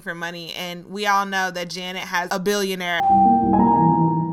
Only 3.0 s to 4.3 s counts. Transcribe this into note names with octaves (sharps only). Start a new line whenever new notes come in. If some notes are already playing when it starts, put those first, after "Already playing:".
Already playing: G5
C2
A#3
C2
G#5
A#3 A#5
E3
E3
E3